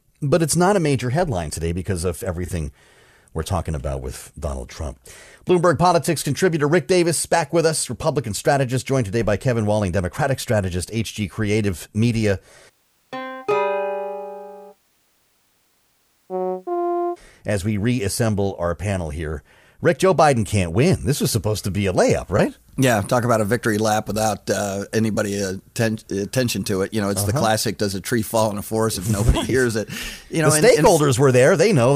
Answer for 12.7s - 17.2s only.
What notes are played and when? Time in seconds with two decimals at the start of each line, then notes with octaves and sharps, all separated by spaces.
13.13 C4
13.48 G3 G#4
16.30 F#3
16.68 F4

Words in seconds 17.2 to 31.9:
as we reassemble our panel here. Rick, Joe Biden can't win. This was supposed to be a layup, right? Yeah, talk about a victory lap without uh, anybody atten- attention to it. You know, it's uh-huh. the classic: does a tree fall in a forest if nobody hears it? You know, the stakeholders and, were there; they know.